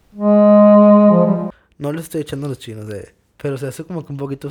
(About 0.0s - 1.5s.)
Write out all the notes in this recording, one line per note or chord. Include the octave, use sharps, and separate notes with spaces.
G#3
F3
G3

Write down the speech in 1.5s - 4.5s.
No le estoy echando a los chinos, de, pero se hace como que un poquito